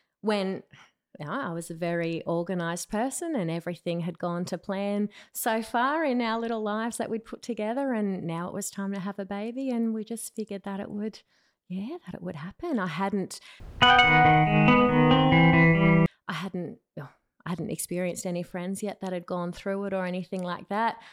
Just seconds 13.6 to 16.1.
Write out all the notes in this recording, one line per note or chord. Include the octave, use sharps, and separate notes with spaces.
B3 F#5
G5
F#5
D#3
D#3
G#3
B3
D#3
C4
E3
E3
G3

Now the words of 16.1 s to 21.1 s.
I hadn't, oh, I hadn't experienced any friends yet that had gone through it or anything like that.